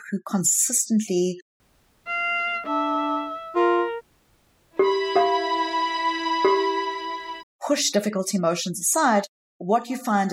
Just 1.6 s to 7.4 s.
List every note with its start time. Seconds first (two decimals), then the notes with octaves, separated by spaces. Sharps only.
2.07 F5
2.67 D4 E5
3.56 F4 A#4
4.79 E4 G4 B5
5.16 G4 F5
6.45 G4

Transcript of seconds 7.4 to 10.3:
push difficult emotions aside, what you find